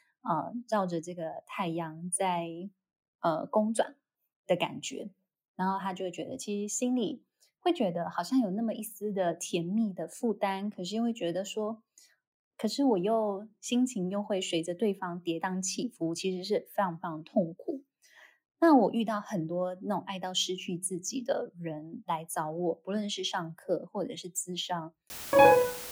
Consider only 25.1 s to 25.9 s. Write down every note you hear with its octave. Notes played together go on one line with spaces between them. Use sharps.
C#5
G#5
B4